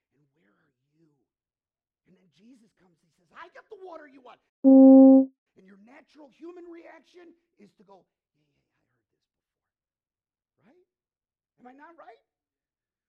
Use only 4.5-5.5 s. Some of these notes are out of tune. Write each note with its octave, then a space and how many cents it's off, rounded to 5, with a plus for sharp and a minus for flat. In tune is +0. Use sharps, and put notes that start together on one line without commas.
C4 +30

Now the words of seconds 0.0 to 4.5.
And where are you? And then Jesus comes, he says, I got the water you want.